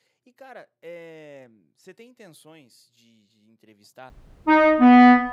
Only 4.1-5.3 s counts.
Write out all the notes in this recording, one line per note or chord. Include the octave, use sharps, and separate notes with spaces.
D#4
B3